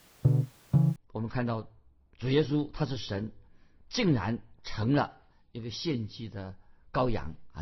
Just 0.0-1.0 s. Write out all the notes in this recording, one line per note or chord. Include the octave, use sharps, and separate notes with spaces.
B2 D3
C#3 E3